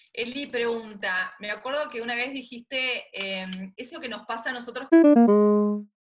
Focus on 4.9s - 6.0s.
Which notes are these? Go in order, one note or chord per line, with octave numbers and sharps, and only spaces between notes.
E4
D4
A#3
G#3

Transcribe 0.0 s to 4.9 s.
Eli pregunta, me acuerdo que una vez dijiste, em, eso que nos pasa a nosotros